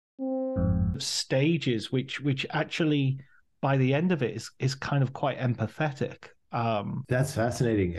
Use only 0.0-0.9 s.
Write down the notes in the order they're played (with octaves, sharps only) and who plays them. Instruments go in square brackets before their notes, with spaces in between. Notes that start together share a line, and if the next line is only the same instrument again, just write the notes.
[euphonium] C4
[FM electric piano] G1 F2 G#2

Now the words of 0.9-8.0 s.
of stages, which which actually by the end of it is is kind of quite empathetic um, That's fascinating.